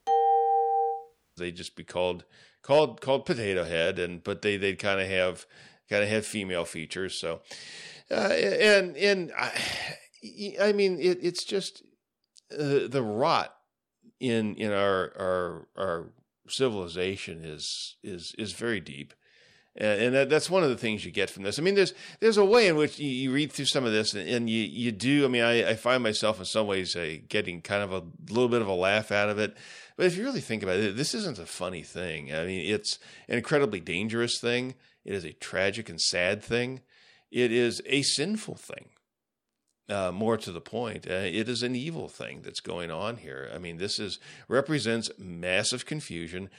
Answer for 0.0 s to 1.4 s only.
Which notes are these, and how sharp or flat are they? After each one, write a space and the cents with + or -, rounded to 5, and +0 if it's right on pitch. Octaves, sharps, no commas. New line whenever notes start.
A#4 +0 G5 +5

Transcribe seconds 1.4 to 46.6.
They'd just be called called called Potato Head, and but they they'd kind of have kind of have female features. So, uh, and and I, I mean it, it's just uh, the rot in in our our our civilization is is is very deep and that, that's one of the things you get from this. I mean, there's there's a way in which you, you read through some of this, and, and, you you do. I mean, I, I find myself in some ways uh, getting kind of a little bit of a laugh out of it. But if you really think about it, this isn't a funny thing. I mean, it's an incredibly dangerous thing. It is a tragic and sad thing. It is a sinful thing uh, more to the point, uh, it is an evil thing that's going on here. I mean, this is represents massive confusion.